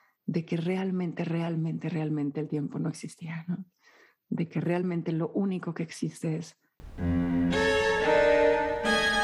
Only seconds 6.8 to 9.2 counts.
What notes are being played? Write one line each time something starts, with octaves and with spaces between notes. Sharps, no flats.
F2
A4 C#5 A#5
D#3 D4 D#4
A3 D#5 G#5 G#6